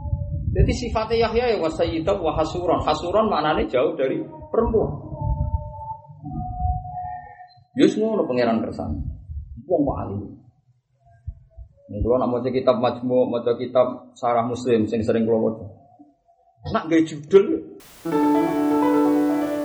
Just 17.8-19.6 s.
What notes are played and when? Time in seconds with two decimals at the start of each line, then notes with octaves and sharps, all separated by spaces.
18.05 E3
18.11 D3 A4
18.23 A4
18.35 E4
18.41 E3
18.47 D3 F#4
18.71 A4
18.82 B4
18.94 A4
19.05 F#4
19.30 E4
19.41 D4